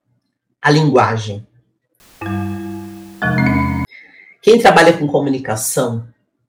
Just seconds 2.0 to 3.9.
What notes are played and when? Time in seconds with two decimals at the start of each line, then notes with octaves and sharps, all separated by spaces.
2.21 G2 G3 E4
3.22 E2 C3 F3 G#3
3.38 C4
3.46 C#4